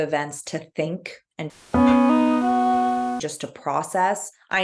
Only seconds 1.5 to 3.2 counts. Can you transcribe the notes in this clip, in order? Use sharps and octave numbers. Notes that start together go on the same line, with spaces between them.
B3 C#4
D#4
F#4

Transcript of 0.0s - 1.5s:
events to think and